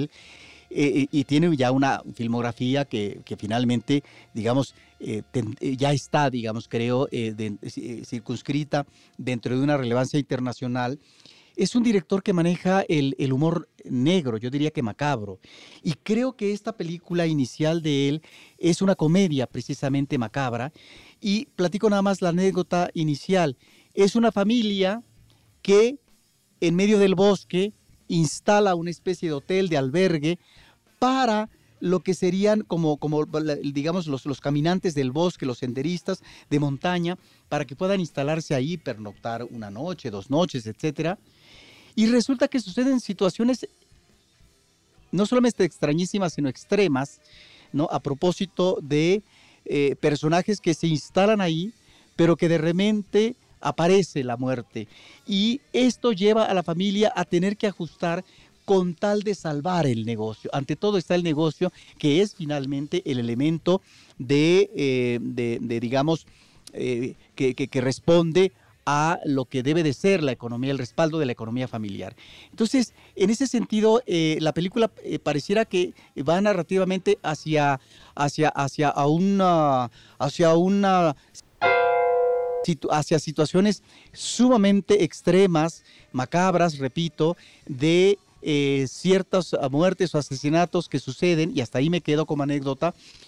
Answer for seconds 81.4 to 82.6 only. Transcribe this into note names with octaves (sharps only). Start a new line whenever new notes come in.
G4 B4 C5 F5 G#5